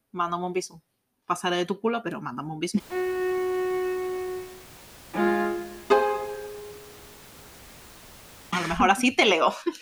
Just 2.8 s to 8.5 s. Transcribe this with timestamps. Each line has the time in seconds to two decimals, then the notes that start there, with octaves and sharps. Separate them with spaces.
2.90 F#4
5.13 G#3 F4
5.90 G#4 C5 G#5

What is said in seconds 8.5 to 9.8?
A lo mejor así te leo.